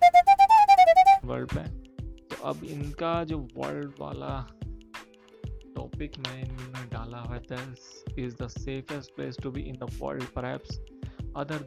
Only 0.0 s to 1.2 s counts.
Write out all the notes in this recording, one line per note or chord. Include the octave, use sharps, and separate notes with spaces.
F5
F5
G5
G5
A5
G#5
G5
F#5
E5
F#5
G5